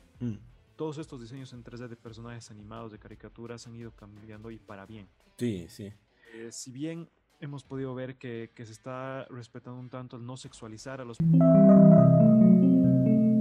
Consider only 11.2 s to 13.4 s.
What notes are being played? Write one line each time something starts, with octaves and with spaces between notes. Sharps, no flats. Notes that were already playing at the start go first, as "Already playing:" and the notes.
Already playing: E3
C4
E5
G3
D#5
E3
E5
C3 D#5
A3
F#3
C4
C3
A3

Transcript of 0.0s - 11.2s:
mm. todos estos diseños en 3D de personajes animados, de caricaturas, han ido cambiando y para bien. Sí, sí. Eh, si bien hemos podido ver que, que, se está respetando un tanto el no sexualizar a los